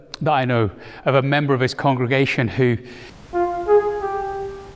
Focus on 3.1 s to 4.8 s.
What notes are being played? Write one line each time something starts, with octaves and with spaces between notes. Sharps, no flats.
F4
G#4
G4